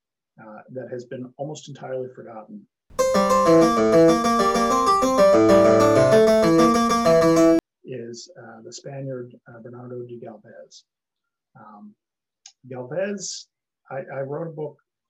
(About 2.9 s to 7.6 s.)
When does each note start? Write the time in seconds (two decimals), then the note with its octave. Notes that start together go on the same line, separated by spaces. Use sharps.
2.99 C5
3.14 G3
3.30 C5
3.46 E3
3.61 A#3
3.77 A2
3.93 E3
4.08 A#3
4.24 A#3
4.39 G3
4.55 A#3
4.71 C4
4.87 G4
5.02 C4
5.18 G3
5.33 A2
5.49 G3
5.65 A2
5.80 D4
5.96 C3
6.12 A3
6.27 A3
6.43 E3
6.58 A#3
6.74 A#3
6.90 A#3
7.05 E3
7.21 E3
7.36 E4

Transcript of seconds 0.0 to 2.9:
uh, that has been almost entirely forgotten